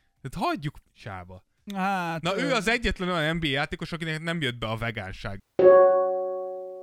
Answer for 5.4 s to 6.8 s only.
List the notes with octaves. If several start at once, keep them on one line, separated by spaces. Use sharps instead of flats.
F#4 C#5